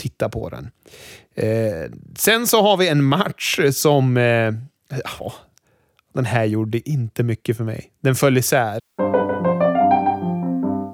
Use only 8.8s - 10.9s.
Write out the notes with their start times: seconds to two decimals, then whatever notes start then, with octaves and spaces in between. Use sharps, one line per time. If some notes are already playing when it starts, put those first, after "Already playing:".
8.99 G2 C5
9.14 B4
9.19 G2
9.29 B4
9.40 F3 C5
9.60 C4 D5
9.75 F5
9.80 G2
9.91 G5
10.01 G2
10.06 G5
10.22 F3
10.42 C4
10.63 G2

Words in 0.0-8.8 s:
titta på den. Eh, sen så har vi en match som... Eh, ja, den här gjorde inte mycket för mig. Den föll isär.